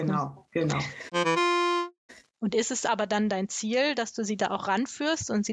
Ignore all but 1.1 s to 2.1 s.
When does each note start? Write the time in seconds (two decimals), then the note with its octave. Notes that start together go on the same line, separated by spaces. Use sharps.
1.14 F3
1.25 E3
1.36 F4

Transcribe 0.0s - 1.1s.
Genau, ne? genau.